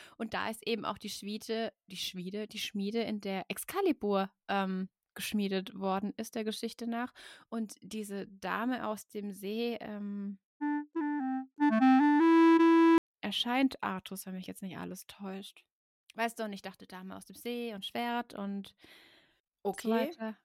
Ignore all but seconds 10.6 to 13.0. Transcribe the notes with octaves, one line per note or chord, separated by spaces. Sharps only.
D4
E4
D4
C4
D4
A3
C4
D4
E4
E4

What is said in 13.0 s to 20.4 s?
erscheint Artus, wenn mich jetzt nicht alles täuscht. Weißt du, und ich dachte Dame aus dem See und Schwert und Okay, weiter.